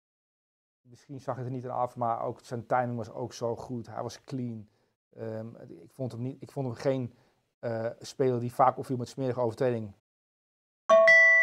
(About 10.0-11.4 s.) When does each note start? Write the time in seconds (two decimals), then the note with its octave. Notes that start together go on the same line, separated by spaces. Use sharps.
10.89 E5 C#6
11.08 B6